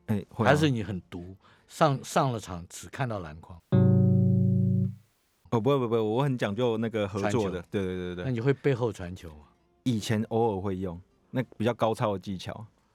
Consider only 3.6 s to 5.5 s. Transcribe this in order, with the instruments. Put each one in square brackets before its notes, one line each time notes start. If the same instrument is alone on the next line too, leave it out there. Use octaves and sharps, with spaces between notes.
[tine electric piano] G#2 C3 F#3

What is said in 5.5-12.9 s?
哦，不不不，我很讲究那个合作的。对对对对。那你会背后传球吗？以前偶尔会用，那比较高超的技巧。